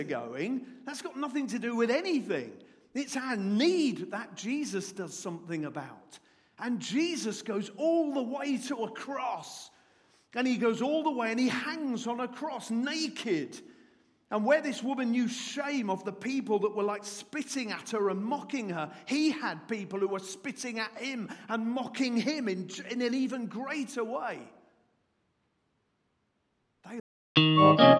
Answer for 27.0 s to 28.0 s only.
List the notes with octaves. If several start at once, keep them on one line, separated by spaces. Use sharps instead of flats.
D#3
G#2 G3 C#6
C3 F3 A#3 C#4 D#5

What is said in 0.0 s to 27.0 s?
are going, that's got nothing to do with anything. It's our need that Jesus does something about. And Jesus goes all the way to a cross and he goes all the way and he hangs on a cross naked. And where this woman knew shame of the people that were like spitting at her and mocking her, he had people who were spitting at him and mocking him in, in an even greater way. They